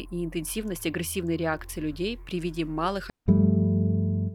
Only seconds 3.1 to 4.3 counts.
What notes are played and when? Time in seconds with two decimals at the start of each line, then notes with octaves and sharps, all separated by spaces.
3.28 G2 F3 G3 A3